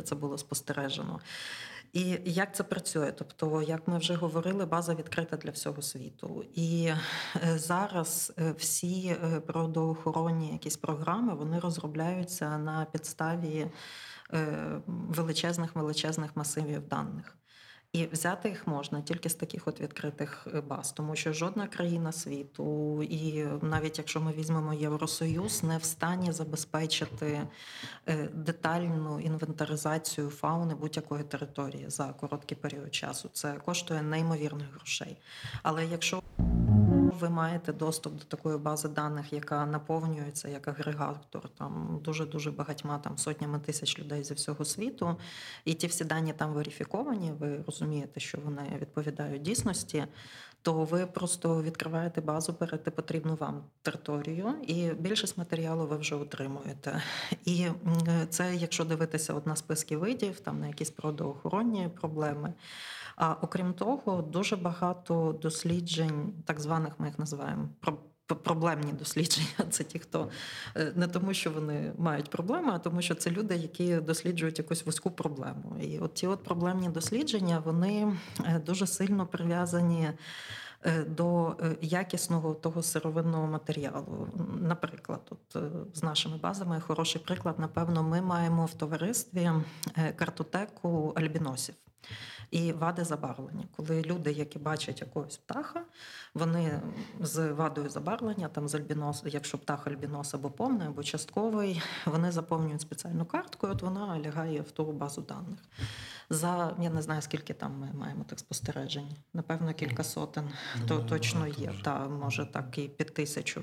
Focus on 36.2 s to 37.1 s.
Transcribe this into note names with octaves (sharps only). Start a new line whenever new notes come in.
A#1
G#2
F3 C#4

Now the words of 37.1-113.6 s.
ви маєте доступ до такої бази даних, яка наповнюється як агрегатор, там дуже дуже багатьма там сотнями тисяч людей зі всього світу, і ті всі дані там верифіковані, ви розумієте, що вони відповідають дійсності, то ви просто відкриваєте базу, берете потрібну вам територію, і більшість матеріалу ви вже отримуєте. І це, якщо дивитися от на списки видів, там на якісь природоохоронні проблеми. А окрім того, дуже багато досліджень, так званих ми їх називаємо проблемні дослідження. Це ті, хто е, не тому, що вони мають проблеми, а тому, що це люди, які досліджують якусь вузьку проблему. І от ті от проблемні дослідження вони е, дуже сильно прив'язані. Е, до якісного того сировинного матеріалу. Наприклад, от з нашими базами хороший приклад, напевно, ми маємо в товаристві картотеку альбіносів і вади забарвлення. Коли люди, які бачать якогось птаха, вони з вадою забарвлення, там з альбінос, якщо птах альбінос або повний, або частковий, вони заповнюють спеціальну картку, і от вона лягає в ту базу даних. За я не знаю, скільки там ми маємо тих спостережень. Напевно, кілька сотень, Думаю, то точно є. Та може так і під тисячу